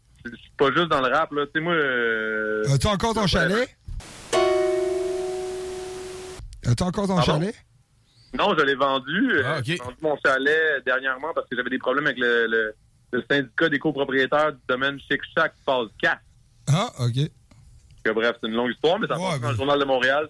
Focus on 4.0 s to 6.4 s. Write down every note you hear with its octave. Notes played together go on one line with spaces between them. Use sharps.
F4 F#4 D#5 E5 F#5